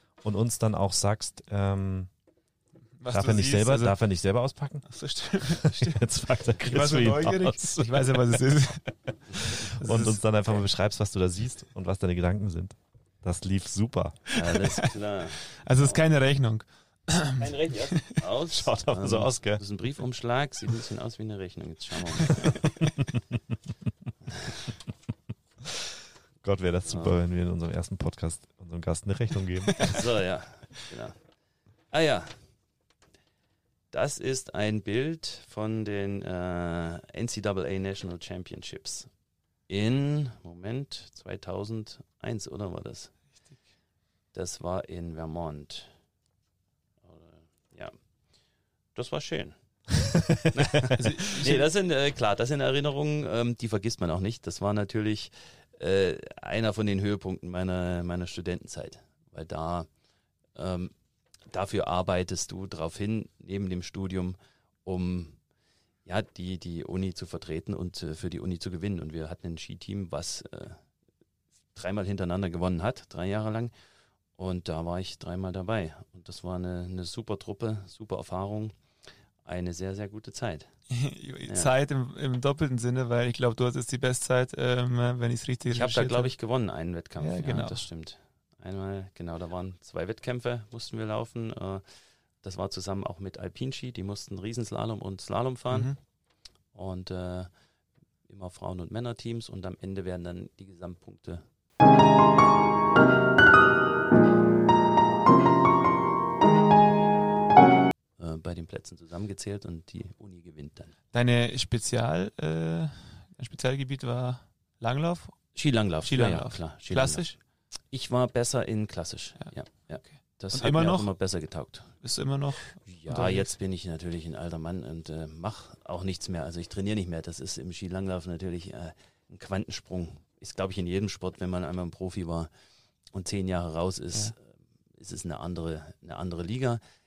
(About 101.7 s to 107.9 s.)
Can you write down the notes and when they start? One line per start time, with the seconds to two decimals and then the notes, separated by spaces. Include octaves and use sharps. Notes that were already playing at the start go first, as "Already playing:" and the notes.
101.80 C3 D#3 G#3 C#4 G#5
101.99 A#5
102.19 C6
102.38 C#6
102.95 C3 F#3 A#3 D#4 F6
103.38 F#6
103.46 F6
103.54 D#6
104.11 A#2 F3 G#3 D#4
104.69 A#5
104.97 A#5
105.26 C3 F3 A#3 C#4 C6
105.46 A#5
105.65 C#6
105.84 C6
106.41 D#3 G#3 D#4 A#5
106.71 G#5
107.50 G#5
107.57 C3 F#3 A#3 C#4 F#5